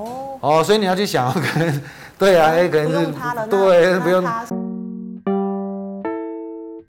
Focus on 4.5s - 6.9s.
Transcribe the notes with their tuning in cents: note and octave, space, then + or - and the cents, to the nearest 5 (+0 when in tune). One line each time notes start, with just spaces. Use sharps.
F#3 +25 A#3 -15
G3 +0 D5 +0 F5 +0
E4 +0 A4 +20